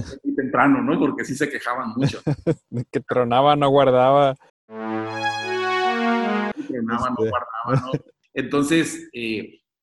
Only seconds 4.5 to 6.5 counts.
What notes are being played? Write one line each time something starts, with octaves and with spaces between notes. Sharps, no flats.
A2
G#5
F#4
A#3
G#3